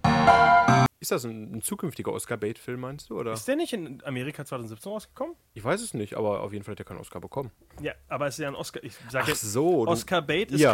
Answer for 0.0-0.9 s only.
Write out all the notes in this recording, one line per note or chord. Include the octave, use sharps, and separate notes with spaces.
D#2
F5 G5 B5
C3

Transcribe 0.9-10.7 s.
Ist das ein, ein zukünftiger Oscar-Bait-Film, meinst du? Oder? Ist der nicht in Amerika 2017 rausgekommen? Ich weiß es nicht, aber auf jeden Fall hat er keinen Oscar bekommen. Ja, aber es ist ja ein Oscar. Ich sag Ach jetzt, so, du- Oscar Bait ist Ja.